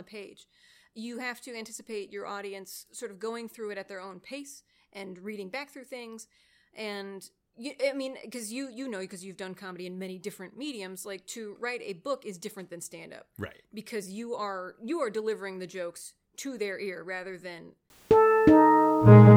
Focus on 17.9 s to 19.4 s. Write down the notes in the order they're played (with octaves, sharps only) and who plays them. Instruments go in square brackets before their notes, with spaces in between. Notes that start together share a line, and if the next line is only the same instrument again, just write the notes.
[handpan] A4
D#4
[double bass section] A#2 G#3